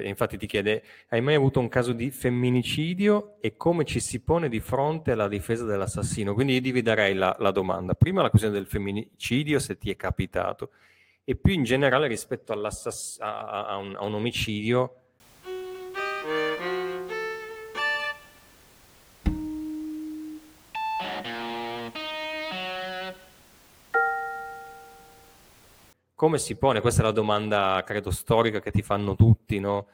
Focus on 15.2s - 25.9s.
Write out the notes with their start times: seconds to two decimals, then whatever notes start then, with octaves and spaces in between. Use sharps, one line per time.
15.44 F#4
15.95 G4 D#5
16.25 D#3 D5
16.60 F3 F#4
17.09 A4
17.75 D5 A5
19.26 D#4
20.75 A5
21.00 G#2 F#3
21.25 A#2
21.96 D#4
22.51 F#3
23.94 A#4 G5 F6 A#6